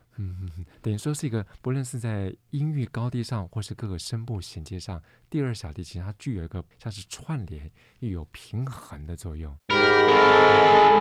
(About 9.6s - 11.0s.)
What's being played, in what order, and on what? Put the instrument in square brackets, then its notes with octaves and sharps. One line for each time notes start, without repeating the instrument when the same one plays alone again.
[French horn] G#2 [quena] G4 [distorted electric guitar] A#4 [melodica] B5
[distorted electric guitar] G#3 A#4 [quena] A4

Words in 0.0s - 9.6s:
嗯，等于说是一个，不论是在音域高低上，或是各个声部衔接上，第二小提琴它具有一个像是串联又有平衡的作用。